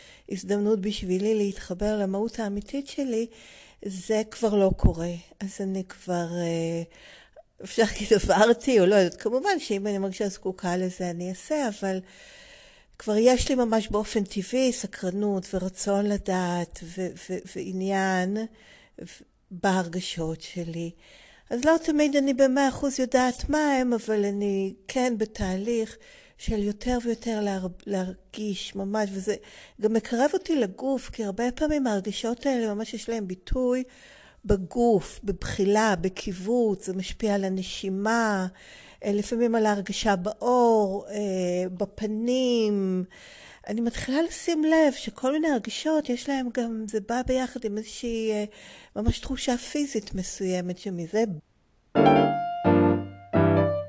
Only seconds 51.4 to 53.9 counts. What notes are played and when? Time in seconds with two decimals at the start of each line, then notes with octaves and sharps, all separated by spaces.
51.95 D3 G3 A#3 C#4 E4 F5
52.06 G5
52.16 F5
52.64 G2 F3 A#3 D4
53.33 G2 E3 G3 E5
53.57 D5